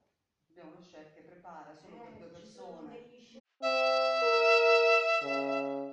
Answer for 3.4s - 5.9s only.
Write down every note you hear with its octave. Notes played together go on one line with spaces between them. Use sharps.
C4 E5
A#4
C#3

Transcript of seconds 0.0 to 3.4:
abbiamo lo chef che prepara solo per due persone.